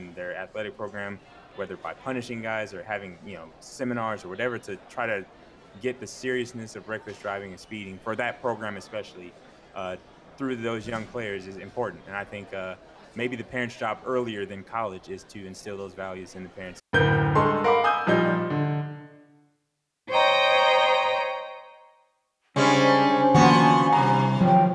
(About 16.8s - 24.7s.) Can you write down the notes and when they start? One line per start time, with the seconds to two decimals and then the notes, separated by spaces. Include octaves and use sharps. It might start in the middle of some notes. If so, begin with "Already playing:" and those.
16.93 F#1 D2 A2 A#4 B4 G6
17.35 G2 G#3 A4 C6 C#6
17.64 A#4 F5 F#5 B5 D6
17.84 G#5 D#6 E6 G6
18.06 A#2 F3 G3 D#4 G6
18.50 D3
20.10 C5 C#5 D#5 G5 A#5
22.56 C#3 G3 G#3 C#4 D4 C5 G#5
23.34 D#3 F3 A#3 B3 F#4
23.93 C2 C3 A#5
24.41 D#3 F3 F#3 C5 C#5 G5